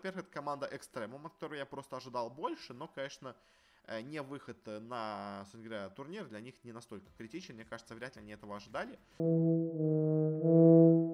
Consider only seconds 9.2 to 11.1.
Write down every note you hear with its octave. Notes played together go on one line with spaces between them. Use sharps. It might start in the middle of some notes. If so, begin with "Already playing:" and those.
Already playing: E3
D#3
E3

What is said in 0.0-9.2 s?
Во-первых, это команда Экстремум, от которой я просто ожидал больше, но, конечно, э, не выход на, говоря, турнир для них не настолько критичен. Мне кажется, вряд ли они этого ожидали.